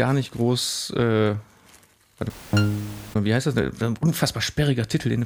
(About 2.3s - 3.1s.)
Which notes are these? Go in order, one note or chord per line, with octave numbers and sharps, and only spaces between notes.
G#2 F6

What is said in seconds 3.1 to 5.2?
mal, wie heißt das? Ein unfassbar sperriger Titel